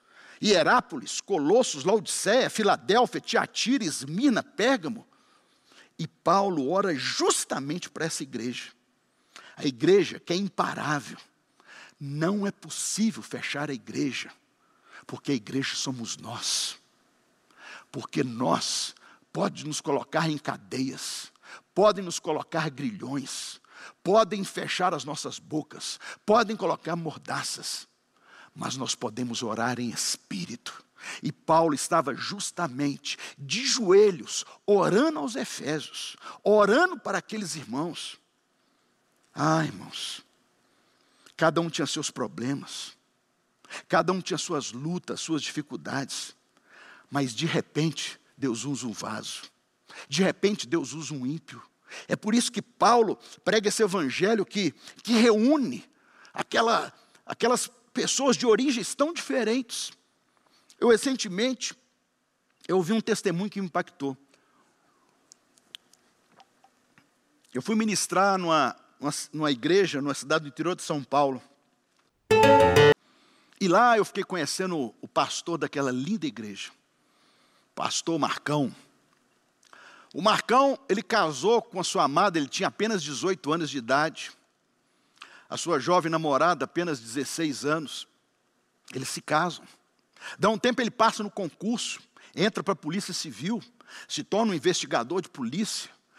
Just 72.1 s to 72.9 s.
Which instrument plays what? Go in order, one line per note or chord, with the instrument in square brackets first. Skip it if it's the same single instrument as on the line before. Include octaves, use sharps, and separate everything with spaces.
[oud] A4
C#4
F2
D3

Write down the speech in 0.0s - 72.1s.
Hierápolis, Colossos, Laodiceia, Filadélfia, Tiatira, Esmina, Pérgamo. E Paulo ora justamente para essa igreja. A igreja que é imparável. Não é possível fechar a igreja, porque a igreja somos nós. Porque nós pode nos colocar em cadeias, podem nos colocar grilhões, podem fechar as nossas bocas, podem colocar mordaças, mas nós podemos orar em espírito e Paulo estava justamente de joelhos, orando aos Efésios, orando para aqueles irmãos. Ah, irmãos, cada um tinha seus problemas, cada um tinha suas lutas, suas dificuldades, mas de repente Deus usa um vaso, de repente Deus usa um ímpio. É por isso que Paulo prega esse evangelho que, que reúne aquela, aquelas pessoas de origens tão diferentes eu recentemente, eu ouvi um testemunho que me impactou. Eu fui ministrar numa, numa, numa igreja, numa cidade do interior de São Paulo.